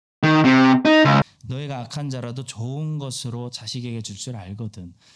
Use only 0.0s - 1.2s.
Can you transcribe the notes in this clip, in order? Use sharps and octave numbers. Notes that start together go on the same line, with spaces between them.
D#3
C3
D#4
C#2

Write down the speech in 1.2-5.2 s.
너희가 악한 자라도 좋은 것으로 자식에게 줄 줄 알거든.